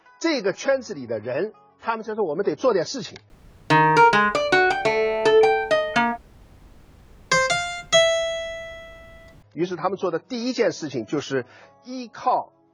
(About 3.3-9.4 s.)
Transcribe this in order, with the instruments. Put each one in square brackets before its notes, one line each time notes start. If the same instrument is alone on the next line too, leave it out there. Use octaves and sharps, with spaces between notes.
[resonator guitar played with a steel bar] D#3
A#4
G#3
D5
F#4
G5
A3
A4
G5
D#5
A#3
[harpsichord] C5
F5
E5